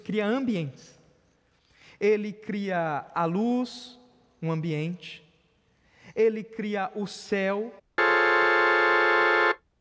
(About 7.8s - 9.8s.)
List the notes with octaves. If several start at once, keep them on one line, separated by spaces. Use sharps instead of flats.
F4 G#4 A4 C5 C#5